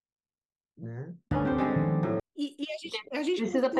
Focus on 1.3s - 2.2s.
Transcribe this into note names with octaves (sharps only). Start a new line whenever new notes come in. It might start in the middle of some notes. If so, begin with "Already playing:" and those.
G1 D2 D3 B3 C#4
C4 G4 C5
D3 G3 G#3
D#3 F3 B3
A2 F#3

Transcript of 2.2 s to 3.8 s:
E, e a gente, a gente precisa costuma...